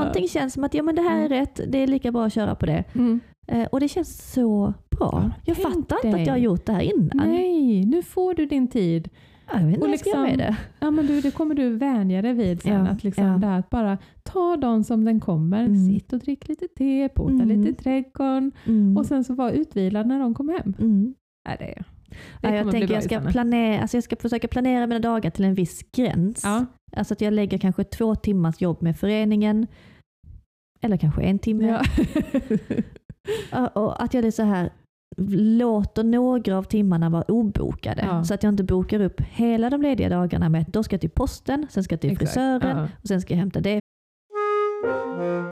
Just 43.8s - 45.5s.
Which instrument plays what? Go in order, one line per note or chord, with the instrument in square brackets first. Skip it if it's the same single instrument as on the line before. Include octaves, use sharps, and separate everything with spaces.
[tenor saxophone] G#4
[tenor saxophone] C4 [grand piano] A#4
[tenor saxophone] F3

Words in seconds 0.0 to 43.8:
någonting känns som att ja, men det här är rätt, det är lika bra att köra på det. Eh, och det känns så bra. Jag fattar inte att jag har gjort det här innan. Nej, nu får du din tid. Ja, Jag vet inte Och vad jag med liksom- det. Ja, men du, det kommer du vänja dig vid sen. Ja, att liksom ja. det här, att bara ta dagen som den kommer. Mm. Sitt och drick lite te, pota Mm. lite i trädgården Mm. och sen så vara utvilad när de kommer hem. Mm. Nej, det, det Ja, jag tänker jag ska, planera, alltså jag ska försöka planera mina dagar till en viss gräns. Ja. Alltså att jag lägger kanske två timmars jobb med föreningen, eller kanske en timme. Ja, Och att jag är så här, låter några av timmarna vara obokade. Ja. Så att jag inte bokar upp hela de lediga dagarna med att då ska jag till posten, sen ska jag till Exakt. frisören, Ja. och sen ska jag hämta det.